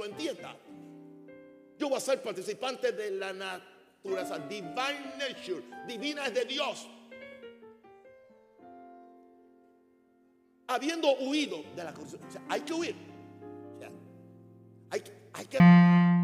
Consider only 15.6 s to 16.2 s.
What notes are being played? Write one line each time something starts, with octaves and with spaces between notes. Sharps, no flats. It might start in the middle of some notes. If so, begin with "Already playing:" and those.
Already playing: F3